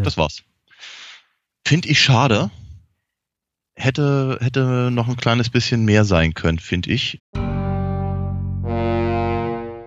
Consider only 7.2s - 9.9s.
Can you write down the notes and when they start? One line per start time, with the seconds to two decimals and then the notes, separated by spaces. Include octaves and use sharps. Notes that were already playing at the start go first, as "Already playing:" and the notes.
7.35 F#1 G3
8.65 A#2